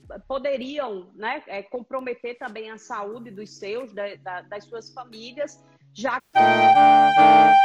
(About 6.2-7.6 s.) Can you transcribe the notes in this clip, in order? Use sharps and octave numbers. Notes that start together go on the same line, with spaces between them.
A#2 A3 D#4 G5
D3 A3 D4 G5
D#3 A3 D4